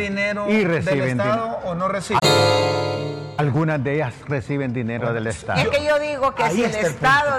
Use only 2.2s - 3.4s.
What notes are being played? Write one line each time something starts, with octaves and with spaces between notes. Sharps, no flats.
G#2 D3 E4 F4 C6 D#6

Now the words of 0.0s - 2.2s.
dinero Y del reciben Estado din- o no reciben?